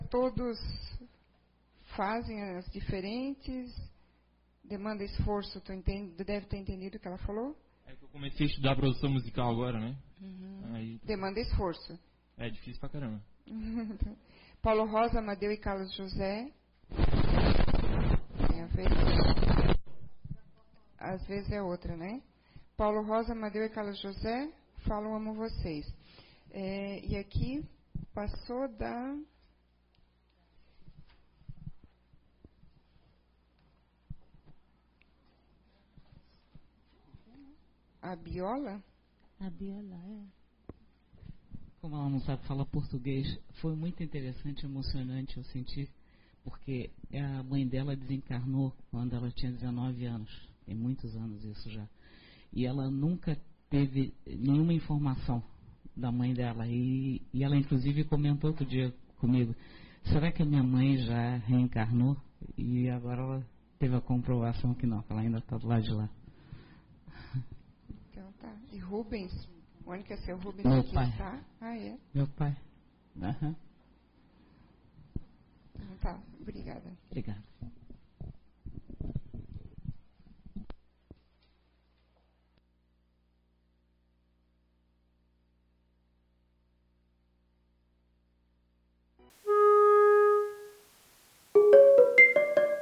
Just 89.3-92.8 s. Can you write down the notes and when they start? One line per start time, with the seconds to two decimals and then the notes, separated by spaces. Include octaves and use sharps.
89.47 G#4
91.55 G#4
91.73 C#5
91.98 B4
92.18 C7
92.36 D5
92.57 D5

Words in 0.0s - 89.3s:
todos fazem as diferentes. Demanda esforço, tu entende, deve ter entendido o que ela falou? É que eu comecei a estudar produção musical agora, né? Uhum. Aí... Demanda esforço. É difícil pra caramba. Paulo Rosa, Amadeu e Carlos José. Às às vezes é outra, né? Paulo Rosa, Amadeu e Carlos José falam amo vocês. É, e aqui passou da a Biola? A Biola, é. Como ela não sabe falar português, foi muito interessante, emocionante eu senti, porque a mãe dela desencarnou quando ela tinha 19 anos, tem muitos anos isso já. E ela nunca teve nenhuma informação da mãe dela. E, e ela inclusive comentou outro dia comigo, será que a minha mãe já reencarnou? E agora ela teve a comprovação que não, que ela ainda está do lado de lá. Então tá. E Rubens? Mônica, seu Rubens Meu aqui pai. está? Ah, é? Meu pai. Aham. Então tá. Obrigada. Obrigada.